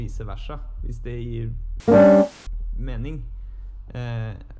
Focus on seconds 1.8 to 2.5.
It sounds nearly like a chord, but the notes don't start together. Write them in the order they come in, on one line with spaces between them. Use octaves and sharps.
A#3 D4 G3 C#4